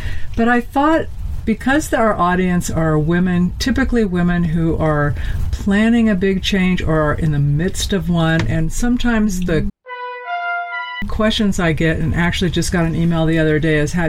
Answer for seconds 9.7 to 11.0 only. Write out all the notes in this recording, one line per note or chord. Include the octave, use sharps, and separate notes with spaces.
B4
F5
B5